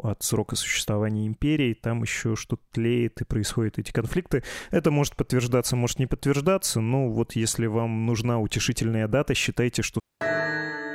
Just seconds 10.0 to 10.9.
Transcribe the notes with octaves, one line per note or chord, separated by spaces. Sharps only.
D#3 D4 A4 E5 G#6 A#6